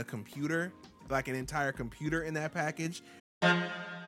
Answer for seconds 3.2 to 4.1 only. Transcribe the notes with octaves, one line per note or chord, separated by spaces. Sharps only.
F3 G#3